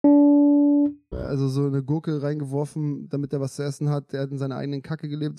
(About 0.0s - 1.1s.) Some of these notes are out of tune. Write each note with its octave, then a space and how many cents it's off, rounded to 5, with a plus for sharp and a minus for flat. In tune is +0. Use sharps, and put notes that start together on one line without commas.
D4 -30